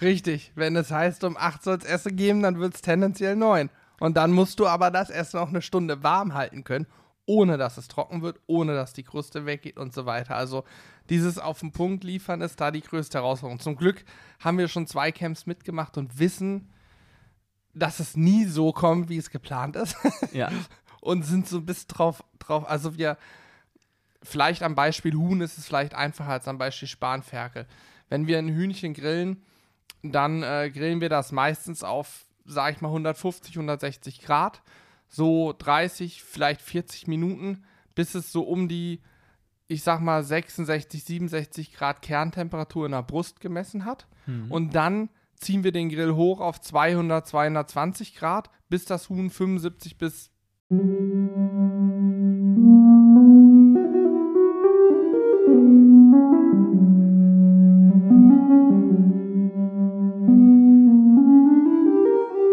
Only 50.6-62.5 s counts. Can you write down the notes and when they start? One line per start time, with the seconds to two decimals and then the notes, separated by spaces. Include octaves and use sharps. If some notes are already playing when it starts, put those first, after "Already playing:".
50.70 F#3
50.78 G3
52.56 A#3
53.16 B3
53.75 F#4
53.84 E4
53.94 F#4
54.05 E4
54.35 F#4
54.64 G4
54.90 D4
54.94 E4
55.13 A#4
55.33 G4
55.47 C#4
55.53 B3
56.13 C#4
56.32 E4
56.53 G3
56.72 F#3
57.90 G3
58.10 B3
58.30 C#4
58.49 C#4
58.70 G3
58.90 F#3
59.09 G3
60.28 B3
60.87 A#3
61.17 C#4
61.46 D4
61.66 E4
61.86 G4
62.05 A#4
62.30 F#4
62.35 G4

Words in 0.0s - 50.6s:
Richtig. Wenn es heißt, um 8 soll es Essen geben, dann wird es tendenziell 9. Und dann musst du aber das Essen auch eine Stunde warm halten können, ohne dass es trocken wird, ohne dass die Kruste weggeht und so weiter. Also dieses auf den Punkt liefern ist da die größte Herausforderung. Zum Glück haben wir schon zwei Camps mitgemacht und wissen, dass es nie so kommt, wie es geplant ist. Ja. und sind so ein bisschen drauf, drauf, also wir, vielleicht am Beispiel Huhn ist es vielleicht einfacher als am Beispiel Spanferkel. Wenn wir ein Hühnchen grillen, dann äh, grillen wir das meistens auf, sag ich mal, 150, 160 Grad, so 30, vielleicht 40 Minuten, bis es so um die, ich sag mal, 66, 67 Grad Kerntemperatur in der Brust gemessen hat. Und dann ziehen wir den Grill hoch auf 200, 220 Grad, bis das Huhn 75 bis